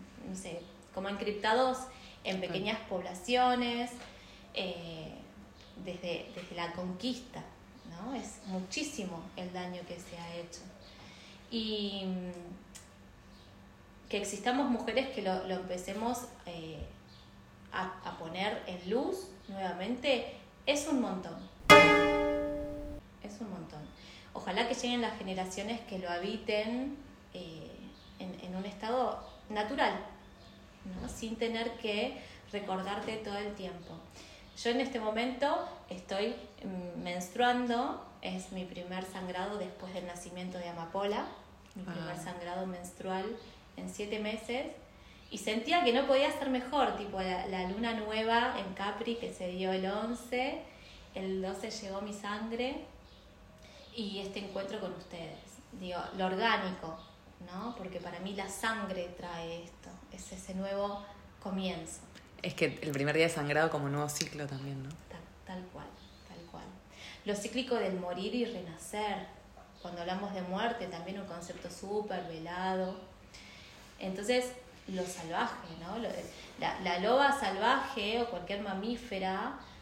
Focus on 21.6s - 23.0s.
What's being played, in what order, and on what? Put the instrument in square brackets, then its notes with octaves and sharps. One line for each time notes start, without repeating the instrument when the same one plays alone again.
[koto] D4 G#4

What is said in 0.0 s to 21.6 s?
no sé, como encriptados en pequeñas poblaciones, eh, desde, desde la conquista, ¿no? Es muchísimo el daño que se ha hecho. Y mm, que existamos mujeres que lo, lo empecemos a, poner en luz nuevamente, es un montón,